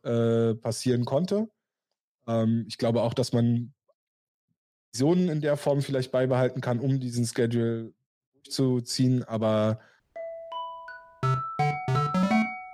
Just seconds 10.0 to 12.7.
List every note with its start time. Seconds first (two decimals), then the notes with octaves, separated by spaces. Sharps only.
10.16 E5
10.52 B5
10.88 F#6
11.23 C3 E6
11.59 D3 F#5
11.88 C3
11.95 D3 E6
12.14 F#3
12.23 G3
12.31 A3 F#5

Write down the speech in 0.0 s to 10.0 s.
äh, passieren konnte. Ähm, ich glaube auch, dass man Visionen in der Form vielleicht beibehalten kann, um diesen Schedule durchzuziehen, aber